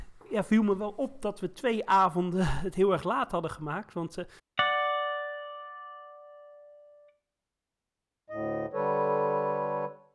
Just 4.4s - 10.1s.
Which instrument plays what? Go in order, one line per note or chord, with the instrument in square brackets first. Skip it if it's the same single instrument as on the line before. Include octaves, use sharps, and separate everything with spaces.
[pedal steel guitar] D5 F#5
[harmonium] D2 A2 D#5
D3 G3 A4 B4 C#5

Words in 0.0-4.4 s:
ja, viel me wel op dat we twee avonden het heel erg laat hadden gemaakt. Want eh,